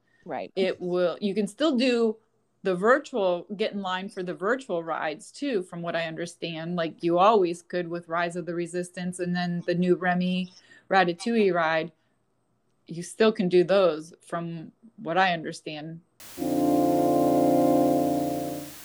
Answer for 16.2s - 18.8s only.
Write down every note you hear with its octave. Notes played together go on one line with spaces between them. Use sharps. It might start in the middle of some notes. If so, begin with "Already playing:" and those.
F2 D3 C4 D4 D#4 F4